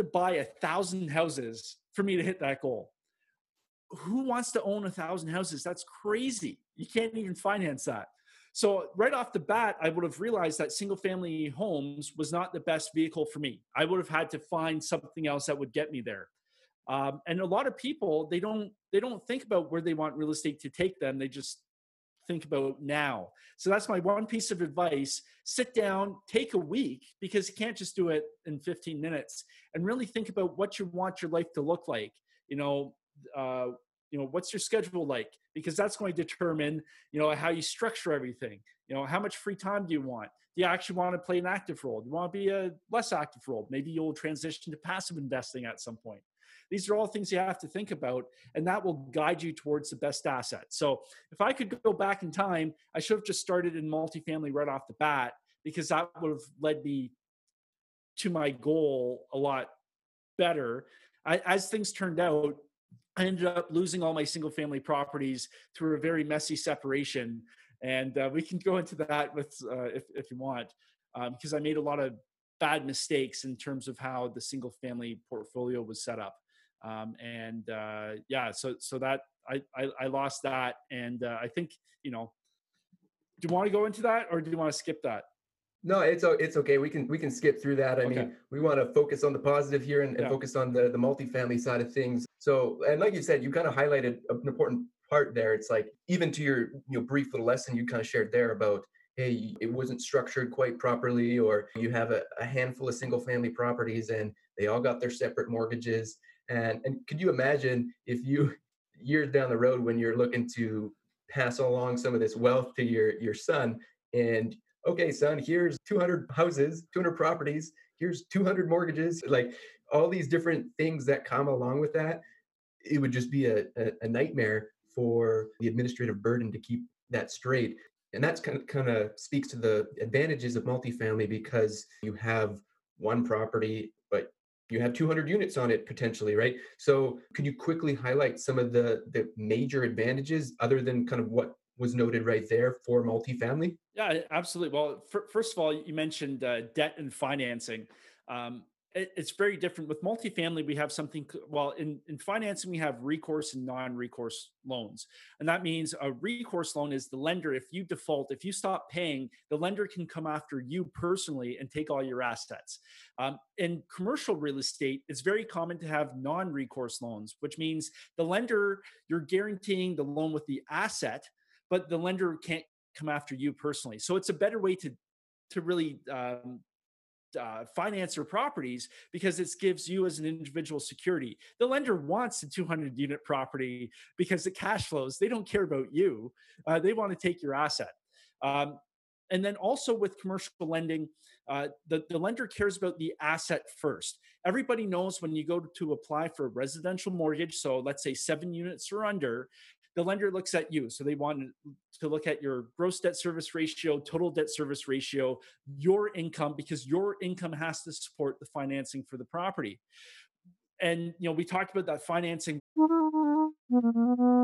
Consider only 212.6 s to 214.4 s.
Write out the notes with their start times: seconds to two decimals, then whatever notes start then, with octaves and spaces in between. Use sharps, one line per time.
212.76 D#4
212.89 E4
213.00 D#4
213.12 D#4
213.23 D4
213.35 D#4
213.70 B3
213.82 A#3
213.94 A#3
214.05 B3
214.17 B3